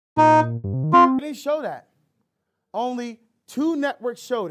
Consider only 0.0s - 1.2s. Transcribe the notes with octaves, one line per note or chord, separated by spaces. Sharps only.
A#2 D#4
G2
C3
D#3
C4 F4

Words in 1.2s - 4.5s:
didn't show that. Only two networks showed